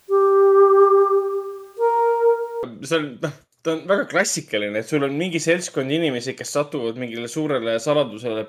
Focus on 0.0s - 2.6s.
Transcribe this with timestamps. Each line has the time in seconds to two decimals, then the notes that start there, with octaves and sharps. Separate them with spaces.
0.09 G4
1.78 A#4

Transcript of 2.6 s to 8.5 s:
see on, noh, ta on väga klassikaline, et sul on mingi seltskond inimesi, kes satuvad mingile suurele saladusele